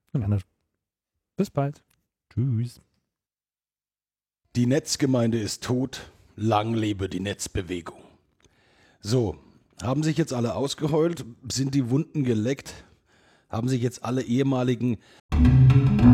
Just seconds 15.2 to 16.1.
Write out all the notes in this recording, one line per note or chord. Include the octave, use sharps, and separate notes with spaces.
D2 B3
C3
C#3
G#3
A#1 B3